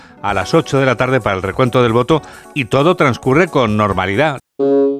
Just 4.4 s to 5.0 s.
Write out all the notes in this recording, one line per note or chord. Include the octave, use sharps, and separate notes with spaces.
C#3